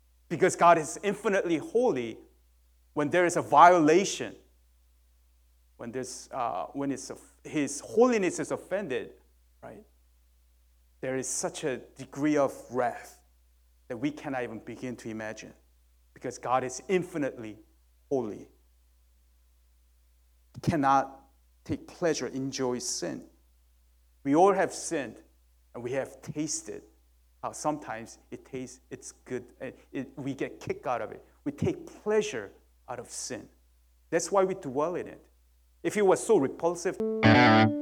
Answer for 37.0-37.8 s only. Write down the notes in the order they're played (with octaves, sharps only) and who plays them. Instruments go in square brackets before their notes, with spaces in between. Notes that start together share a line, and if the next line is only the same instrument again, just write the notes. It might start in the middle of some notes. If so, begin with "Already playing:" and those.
Already playing: [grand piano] A3
[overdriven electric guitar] A2 [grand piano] D4
[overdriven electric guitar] B2
A2